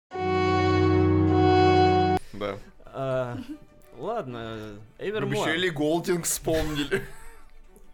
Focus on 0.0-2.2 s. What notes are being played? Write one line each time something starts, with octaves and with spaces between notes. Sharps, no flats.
F#2 D#3 F#3 F#4
F#4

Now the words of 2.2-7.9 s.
Да. А, ладно, бы еще Эвермор. Элли Голдинг вспомнили.